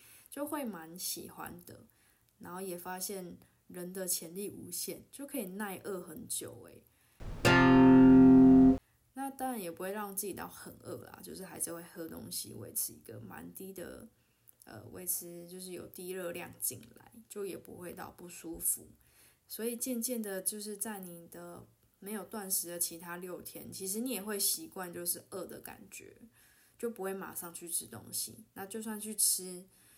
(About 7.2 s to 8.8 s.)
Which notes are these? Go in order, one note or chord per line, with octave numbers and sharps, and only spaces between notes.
C3 F3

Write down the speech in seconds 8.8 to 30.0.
那当然也不会让自己到很饿啦，就是还是会喝东西，维持一个蛮低的，呃，维持就是有低热量进来，就也不会到不舒服。所以渐渐的，就是在你的没有断食的其他六天，其实你也会习惯就是饿的感觉，就不会马上去吃东西。那就算去吃。